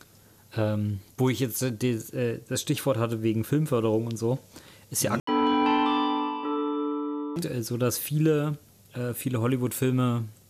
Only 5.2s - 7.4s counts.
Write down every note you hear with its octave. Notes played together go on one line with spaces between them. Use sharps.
B3 D4 A4 G5 B5
G5 B5
A5 C6
B5 D6
D4 A4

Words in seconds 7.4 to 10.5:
aktuell so, dass viele, äh, viele Hollywood-Filme